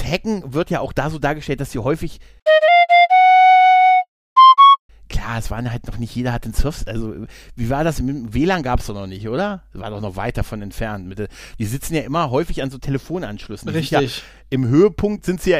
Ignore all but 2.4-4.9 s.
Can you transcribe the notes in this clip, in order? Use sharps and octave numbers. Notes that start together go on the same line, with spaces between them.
D#5
D#5
F5
F5
F#5
C6
C#6